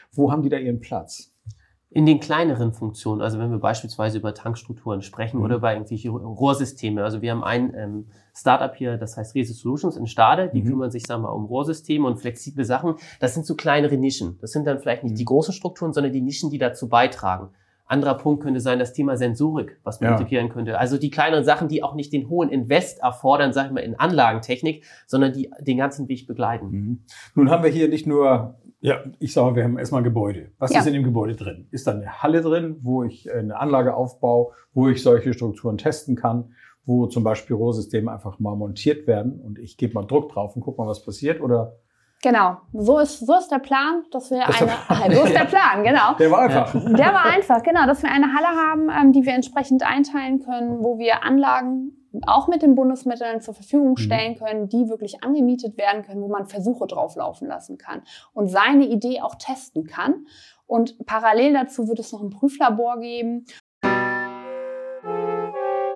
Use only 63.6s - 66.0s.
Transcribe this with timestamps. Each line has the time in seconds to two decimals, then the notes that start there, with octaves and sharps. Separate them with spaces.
63.83 B2 G3 A6
64.43 C5
65.05 F3 G#4 A4 G#5
65.53 G4 C5 C#5